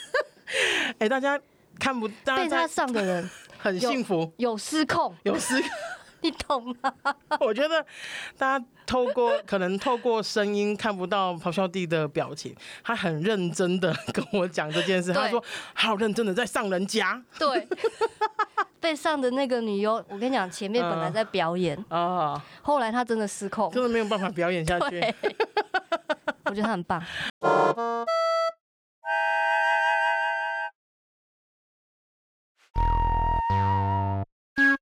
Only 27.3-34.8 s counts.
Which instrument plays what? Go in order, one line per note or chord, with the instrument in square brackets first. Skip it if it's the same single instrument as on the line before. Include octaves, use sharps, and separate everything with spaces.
[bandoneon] D3 D#3 F#3 G3 F4
A#3
E5
[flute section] E5 G#5 A#5 G6
[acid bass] E1 [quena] A#5
[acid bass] G2
[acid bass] C#4 [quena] G#6